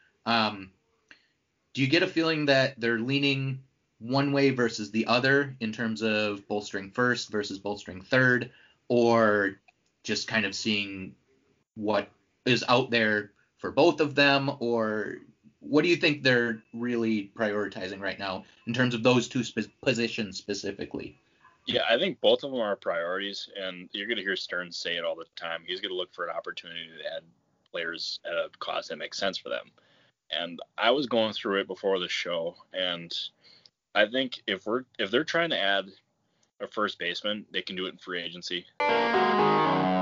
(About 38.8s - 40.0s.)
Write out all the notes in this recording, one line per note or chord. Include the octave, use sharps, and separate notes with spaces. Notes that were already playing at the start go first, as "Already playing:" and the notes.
Already playing: D4 B4
A#3 A#4
G#3 F#4
D#3 G#4
F#2